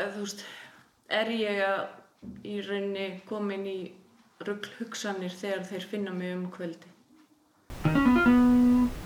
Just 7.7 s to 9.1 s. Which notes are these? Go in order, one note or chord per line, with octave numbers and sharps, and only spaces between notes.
D#3
C#4
B3
F4
B3